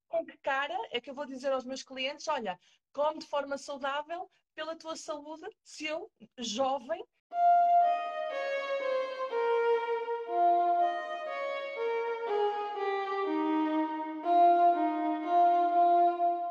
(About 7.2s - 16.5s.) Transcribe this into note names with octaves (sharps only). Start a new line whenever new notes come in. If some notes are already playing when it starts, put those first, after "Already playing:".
F5
D#5
C#5
C5
A#4
F4
D#5
C#5
A#4
G#4
G4
D#4
F4
D#4
F4
F4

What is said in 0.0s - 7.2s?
Com que cara é que eu vou dizer aos meus clientes: olha, come de forma saudável pela tua saúde, se eu, jovem,